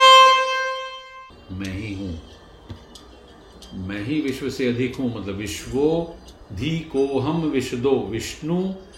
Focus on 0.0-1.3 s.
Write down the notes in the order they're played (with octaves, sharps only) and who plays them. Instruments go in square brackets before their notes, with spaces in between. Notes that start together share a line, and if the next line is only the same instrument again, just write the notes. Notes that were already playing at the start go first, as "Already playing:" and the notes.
Already playing: [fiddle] C5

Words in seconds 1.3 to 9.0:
मैं ही हूँ। मैं ही विश्व से अधिक हूँ मतलब विश्वो धी को हम विशदो विष्णु